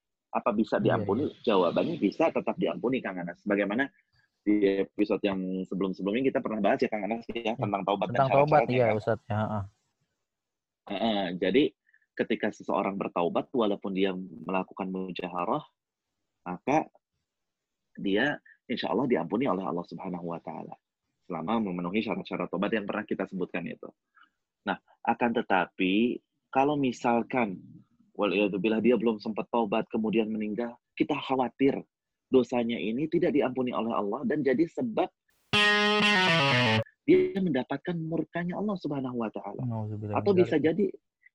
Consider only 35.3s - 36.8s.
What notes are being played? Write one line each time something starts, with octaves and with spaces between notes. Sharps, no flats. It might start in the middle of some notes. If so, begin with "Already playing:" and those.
G#3
G#3
F#3
E3
C#3
B2
A2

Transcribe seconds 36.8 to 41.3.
dia mendapatkan murkanya Allah Subhanahu wa taala. Atau bisa jadi